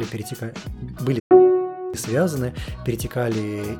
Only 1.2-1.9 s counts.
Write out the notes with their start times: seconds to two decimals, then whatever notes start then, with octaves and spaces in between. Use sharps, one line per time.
1.31 F#4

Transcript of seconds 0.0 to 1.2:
перетека... были